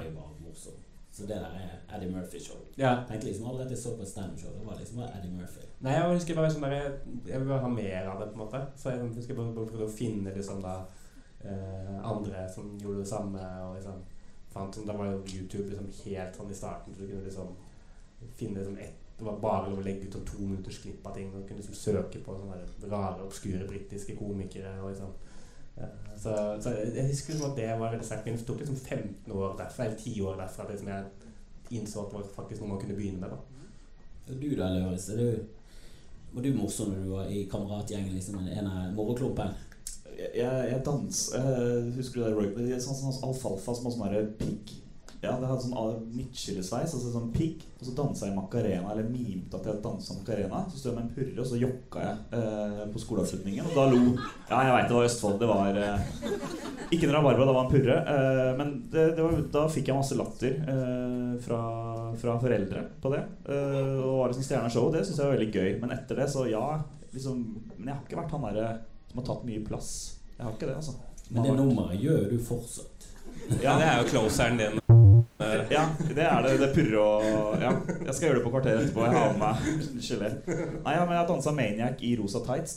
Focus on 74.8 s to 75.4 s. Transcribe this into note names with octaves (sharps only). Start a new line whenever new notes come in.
A#2
G2
A#2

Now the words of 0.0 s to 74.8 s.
er jo bare morsom. Så det der er Eddie Murphy-show. Ja. Tenkte liksom aldri at jeg så på et standup-show. Det var liksom Eddie Murphy. Nei, jeg husker bare sånn der, jeg, vil bare ha mer av det, på en måte. Så jeg husker bare, bare prøvde å finne liksom da eh, andre som gjorde det samme. Og liksom fant sånn, Da var jo YouTube liksom helt sånn i starten, så du kunne liksom finne liksom ett Det var bare lov å legge ut sånn to minutters klipp av ting. Og kunne liksom søke på sånne rare, obskure britiske komikere. Og liksom så, så jeg husker liksom at det var veldig sterkt. Men det tok liksom 15 år derfra, eller 10 år derfra, at liksom jeg innså at det var faktisk noe man kunne begynne med. da du da, Løris? Er du var du morsom når du var i kameratgjengen? Liksom en, av moroklumpen? Jeg, jeg dans jeg Husker du det? Det er Sånn, sånn alfalfa som har sånn pigg Ja, det hadde sånn midtskillesveis, altså sånn pigg. Og så dansa jeg macarena, eller mimte at jeg dansa macarena. Så stod jeg med en purre, og så jokka jeg eh, på skoleavslutningen. Og da lo Ja, jeg veit det var Østfold. Det var eh, ikke en rabarbra, det var en purre. Eh, men det, det var, da fikk jeg masse latter eh, fra, fra foreldre på det. Eh, og var liksom stjerne av showet. Det syns jeg var veldig gøy. Men etter det, så ja. Liksom, men jeg har ikke vært han derre som har tatt mye plass. Jeg har ikke det, altså. Men det nummeret gjør du fortsatt. Ja, det er jo closeren din.